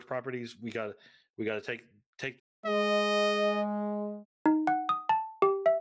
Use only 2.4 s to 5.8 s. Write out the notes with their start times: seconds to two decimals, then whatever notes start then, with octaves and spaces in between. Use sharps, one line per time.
2.66 G#3 D#5
4.46 D#4
4.67 F#5
4.89 D#6
5.09 A5
5.42 G4
5.66 E5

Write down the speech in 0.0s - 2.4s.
properties, we got we got to take take